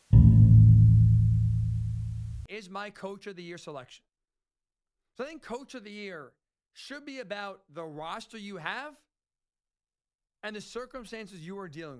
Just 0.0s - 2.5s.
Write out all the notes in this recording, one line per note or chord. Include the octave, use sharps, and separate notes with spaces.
D#1 A1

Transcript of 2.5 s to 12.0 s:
is my coach of the year selection. So I think coach of the year should be about the roster you have and the circumstances you are dealing